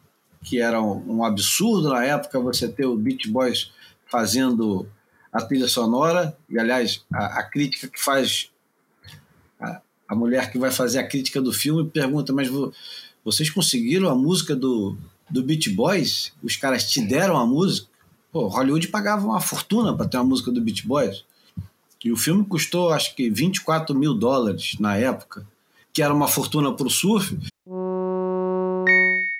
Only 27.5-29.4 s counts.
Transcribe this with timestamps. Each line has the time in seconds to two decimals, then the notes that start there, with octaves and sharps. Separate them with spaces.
27.69 F#3
28.87 A#6 C#7